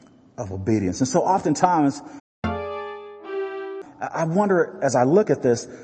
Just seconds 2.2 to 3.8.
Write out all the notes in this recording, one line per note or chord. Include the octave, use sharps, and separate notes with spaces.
F2 A3 G#4 D5 F5 A5
E4 G4